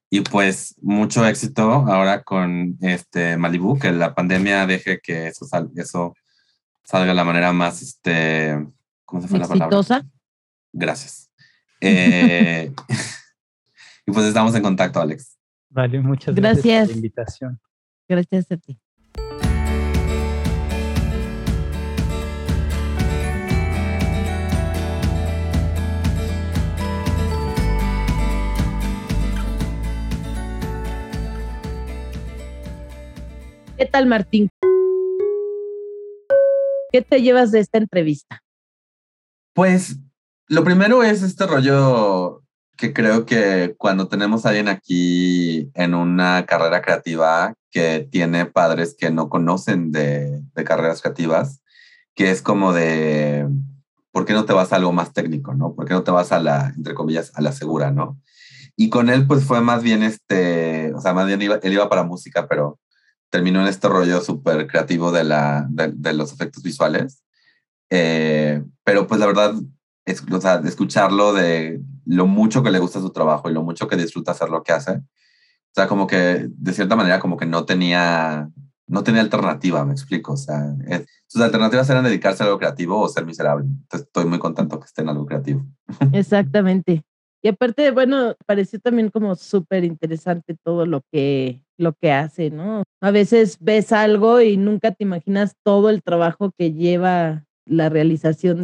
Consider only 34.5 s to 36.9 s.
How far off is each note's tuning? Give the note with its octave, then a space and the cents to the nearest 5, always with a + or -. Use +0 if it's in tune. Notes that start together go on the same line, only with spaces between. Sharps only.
F#4 +20
G#4 -20
C#5 -15